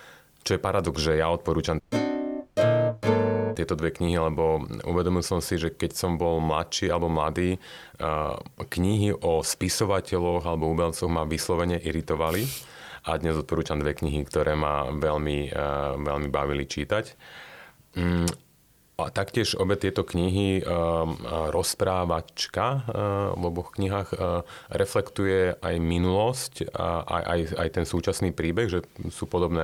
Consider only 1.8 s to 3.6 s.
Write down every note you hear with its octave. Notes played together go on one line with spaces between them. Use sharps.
C4 D4 D#4 F4 F#4
A#2 D3 E4 C5 D#5
G#2 F#3 A#3 A4